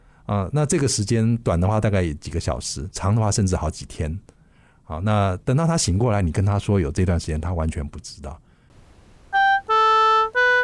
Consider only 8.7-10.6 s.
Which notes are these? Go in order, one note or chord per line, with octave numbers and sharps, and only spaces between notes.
G5
A4
B4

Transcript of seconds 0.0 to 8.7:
啊，那这个时间短的话，大概几个小时；长的话，甚至好几天。好，那等到他醒过来，你跟他说有这段时间，他完全不知道。